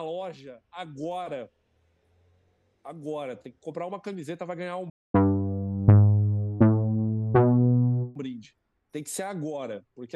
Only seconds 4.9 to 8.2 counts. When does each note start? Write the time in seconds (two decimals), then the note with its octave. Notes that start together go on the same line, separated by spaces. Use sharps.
5.14 G2
5.88 G#2
6.61 A2
7.34 B2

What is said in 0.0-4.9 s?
loja agora, agora, tem que comprar uma camiseta, vai ganhar um